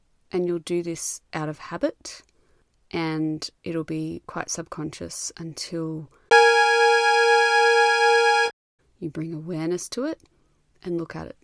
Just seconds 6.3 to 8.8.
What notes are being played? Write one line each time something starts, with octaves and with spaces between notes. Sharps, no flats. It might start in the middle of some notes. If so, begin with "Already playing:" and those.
A#4 G#5 G#6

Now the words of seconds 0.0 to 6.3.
And you'll do this out of habit and it'll be quite subconscious until